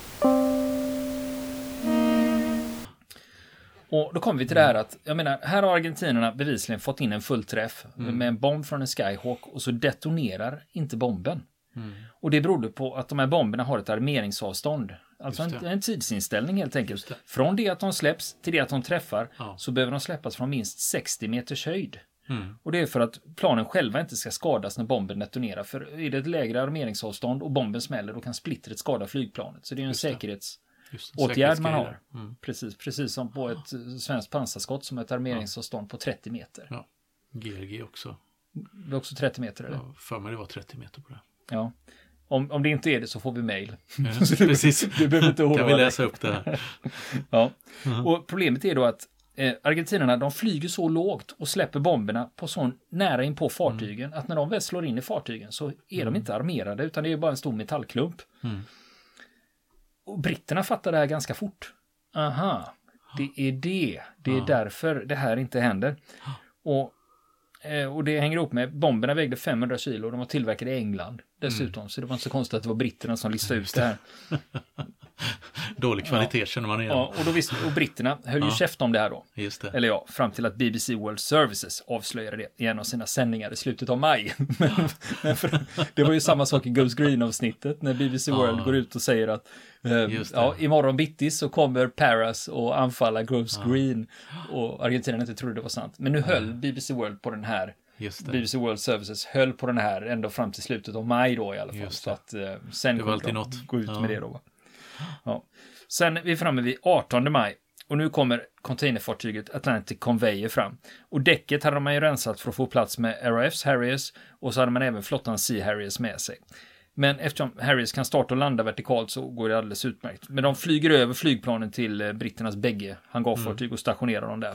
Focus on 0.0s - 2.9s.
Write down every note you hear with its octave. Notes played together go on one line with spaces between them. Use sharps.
C4 D5
A#3 D#4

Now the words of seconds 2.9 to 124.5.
Och då kommer vi till det här att, jag menar, här har argentinerna bevisligen fått in en fullträff med en bomb från en Skyhawk och så detonerar inte bomben. Mm. Och det berodde på att de här bomberna har ett armeringsavstånd. Alltså en, en tidsinställning helt enkelt. Det. Från det att de släpps till det att de träffar Ja. så behöver de släppas från minst 60 meters höjd. Mm. Och det är för att planen själva inte ska skadas när bomben detonerar. För är det ett lägre armeringsavstånd och bomben smäller då kan splittret skada flygplanet. Så det är en Just det. säkerhets... Just det. Åtgärd man har. Mm. Precis, precis som på ett eh, svenskt pansarskott som ett armeringsavstånd på 30 meter. Ja. GRG också. Det är också 30 meter eller? Ja, för mig det var 30 meter på det. Ja. Om, om det inte är det så får vi mail. Ja, precis. Du behöver inte oroa Kan vi dig. läsa upp det här? Ja. Och problemet är då att eh, argentinarna de flyger så lågt och släpper bomberna på så nära in på fartygen att när de väl slår in i fartygen så är de inte armerade utan det är bara en stor metallklump. Mm. Och britterna fattar det här ganska fort. Aha, det är det. Det är därför det här inte händer. Och, eh, och det hänger ihop med bomberna vägde 500 kilo. De var tillverkade i England dessutom. Så det var inte så konstigt att det var britterna som listade ut det här. Dålig kvalitet känner man igen. Ja, och, då visste, och britterna höll ju Ja. käft om det här då. Just det. Eller ja, fram till att BBC World Services avslöjade det i en av sina sändningar i slutet av maj. men, men för, det var ju samma sak i Goes Green-avsnittet när BBC Ja. World går ut och säger att eh, ja, imorgon bitti så kommer Paras och anfalla Goes Ja. Green och Argentina inte trodde det var sant. Men nu höll BBC World på den här. BBC World Services höll på den här ända fram till slutet av maj då i alla fall. Så att eh, sen Det var kommer alltid de något. gå ut Ja. med det då. Ja. Sen är vi framme vid 18 maj och nu kommer containerfartyget Atlantic Conveyor fram. Och däcket hade man ju rensat för att få plats med RAFs Harriers och så hade man även flottan Sea Harriers med sig. Men eftersom Harriers kan starta och landa vertikalt så går det alldeles utmärkt. Men de flyger över flygplanen till eh, britternas bägge hangarfartyg och stationerar dem där.